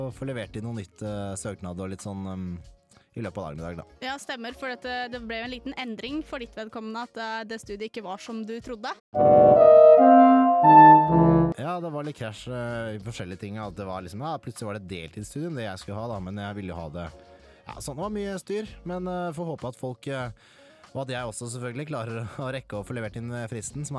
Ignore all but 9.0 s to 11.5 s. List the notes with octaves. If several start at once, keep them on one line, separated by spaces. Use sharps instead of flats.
F#1 D2 G#2 B2 D5 F#5
A#4 D#5 E5
C4 F5
D#3 G3 D#4 A5
C#2 E3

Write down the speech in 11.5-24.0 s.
Ja, det var litt krasj uh, i forskjellige ting. At det var liksom, ja, plutselig var det et deltidsstudium, det jeg skulle ha, da, men jeg ville jo ha det Ja, sånn var mye styr, men uh, får håpe at folk eh, og at jeg også selvfølgelig klarer å rekke å få levert inn eh, fristen, som